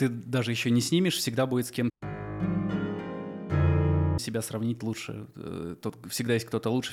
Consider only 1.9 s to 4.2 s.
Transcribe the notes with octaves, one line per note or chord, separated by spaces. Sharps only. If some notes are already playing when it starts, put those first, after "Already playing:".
G#1
F3 G3
G#3 C#4 A#4 B4
C4
F2 D3 D#4 E4 A#4 G#5